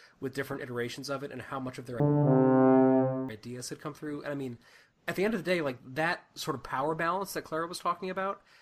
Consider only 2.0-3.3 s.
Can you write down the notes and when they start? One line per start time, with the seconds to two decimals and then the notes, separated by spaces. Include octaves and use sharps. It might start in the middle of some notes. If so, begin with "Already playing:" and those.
Already playing: D3
2.25 C3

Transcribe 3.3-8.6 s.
ideas had come through. And I mean, at the end of the day, like that sort of power balance that Clara was talking about